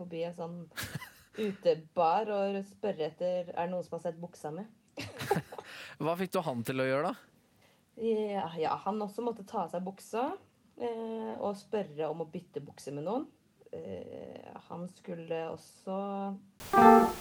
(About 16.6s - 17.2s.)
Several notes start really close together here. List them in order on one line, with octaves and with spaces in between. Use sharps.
G4 A#3 A4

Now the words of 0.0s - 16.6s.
forbi en sånn utebar og spørre etter er det noen som har sett buksa mi. Hva fikk du han til å gjøre, da? Ja, ja, han også måtte ta av seg buksa eh, og spørre om å bytte bukse med noen. Eh, han skulle også